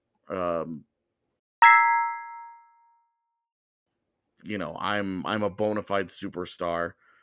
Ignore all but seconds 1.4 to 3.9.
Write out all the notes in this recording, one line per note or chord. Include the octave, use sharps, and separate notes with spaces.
A#5 E6 G#6 B6 C7